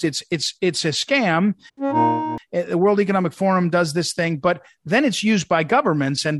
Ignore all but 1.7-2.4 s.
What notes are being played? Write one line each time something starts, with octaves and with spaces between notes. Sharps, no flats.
C#4
A#2 D#4
A#2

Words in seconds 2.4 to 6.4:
Uh, the World Economic Forum does this thing, but then it's used by governments and